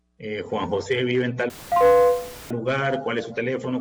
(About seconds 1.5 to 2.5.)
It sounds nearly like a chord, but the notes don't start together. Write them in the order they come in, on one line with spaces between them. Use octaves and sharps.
F5 C6 B4